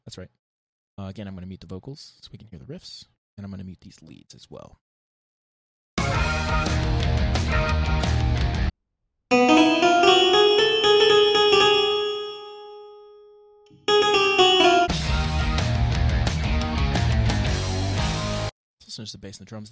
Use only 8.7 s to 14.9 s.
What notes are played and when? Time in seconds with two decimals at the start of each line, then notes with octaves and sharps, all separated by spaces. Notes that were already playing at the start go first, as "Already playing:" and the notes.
9.31 B3
9.49 D#4
9.57 E4
9.83 F4
10.03 G4
10.07 F#4
10.33 G#4
10.59 A4
10.84 G#4
11.00 A4
11.10 G#4
11.35 G#4
11.53 G4
11.60 G#4
13.88 G#4
14.02 G#4
14.14 G4
14.39 F#4
14.60 E4
14.64 F4